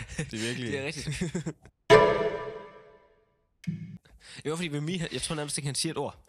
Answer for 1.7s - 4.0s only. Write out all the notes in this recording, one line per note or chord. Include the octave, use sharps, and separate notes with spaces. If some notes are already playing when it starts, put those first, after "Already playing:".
E4 G#4 A4 B4 C5 D5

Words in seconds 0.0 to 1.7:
er virkelig... Det er rigtigt.